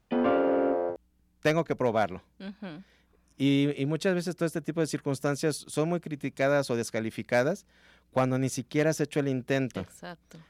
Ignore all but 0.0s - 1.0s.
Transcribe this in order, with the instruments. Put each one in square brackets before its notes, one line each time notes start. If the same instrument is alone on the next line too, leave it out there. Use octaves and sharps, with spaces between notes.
[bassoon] F2 [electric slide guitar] B3
[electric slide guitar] C#4 G4 A#4 [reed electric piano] C5 D5 F5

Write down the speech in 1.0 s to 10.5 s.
tengo que probarlo. Uh -huh. y, y, muchas veces todo este tipo de circunstancias son muy criticadas o descalificadas cuando ni siquiera has hecho el intento. Exacto.